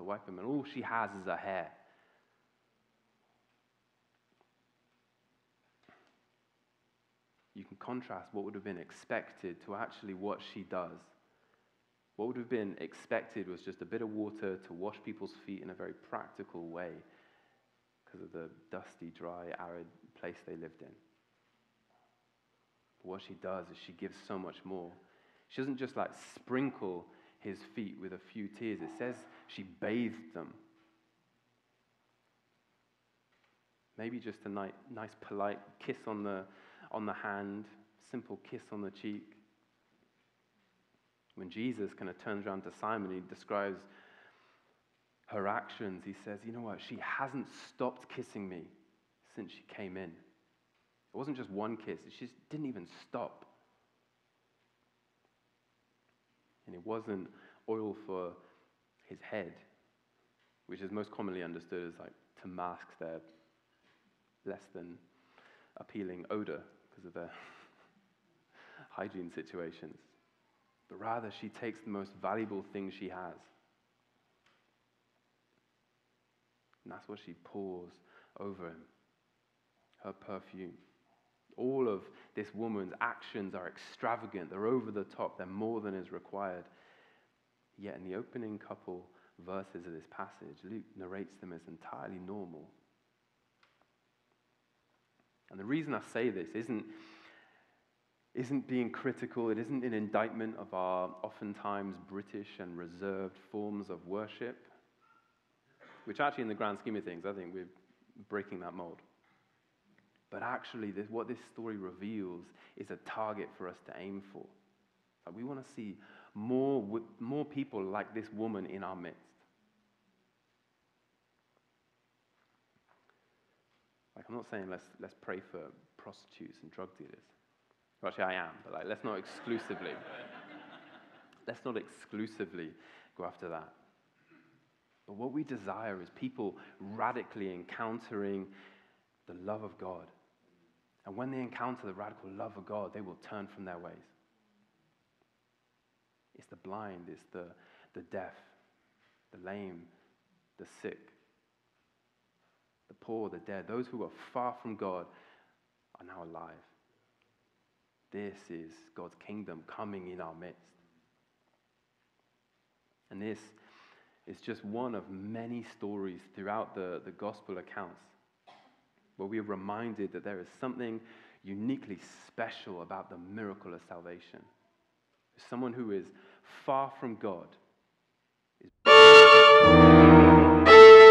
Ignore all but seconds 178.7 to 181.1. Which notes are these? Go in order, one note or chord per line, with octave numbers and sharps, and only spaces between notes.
A4 D5 C#6 F6
E2 D#3 E3
A4 E5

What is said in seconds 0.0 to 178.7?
wipe him, and all she has is her hair. You can contrast what would have been expected to actually what she does. What would have been expected was just a bit of water to wash people's feet in a very practical way because of the dusty, dry, arid place they lived in. But what she does is she gives so much more. She doesn't just like sprinkle his feet with a few tears, it says she bathed them. Maybe just a nice, polite kiss on the, on the hand, simple kiss on the cheek. When Jesus kind of turns around to Simon, he describes her actions. He says, You know what? She hasn't stopped kissing me since she came in. It wasn't just one kiss, she just didn't even stop. And it wasn't oil for his head, which is most commonly understood as like to mask their less than appealing odor because of their hygiene situations. But rather, she takes the most valuable thing she has. And that's what she pours over him her perfume. All of this woman's actions are extravagant, they're over the top, they're more than is required. Yet, in the opening couple verses of this passage, Luke narrates them as entirely normal. And the reason I say this isn't, isn't being critical, it isn't an indictment of our oftentimes British and reserved forms of worship, which actually, in the grand scheme of things, I think we're breaking that mold. But actually, this, what this story reveals is a target for us to aim for. Like we want to see more, more people like this woman in our midst. Like, I'm not saying let's, let's pray for prostitutes and drug dealers. Well, actually, I am, but like, let's not exclusively. let's not exclusively go after that. But what we desire is people radically encountering the love of God and when they encounter the radical love of God, they will turn from their ways. It's the blind, it's the, the deaf, the lame, the sick, the poor, the dead. Those who are far from God are now alive. This is God's kingdom coming in our midst. And this is just one of many stories throughout the, the gospel accounts where we are reminded that there is something uniquely special about the miracle of salvation. Someone who is far from God is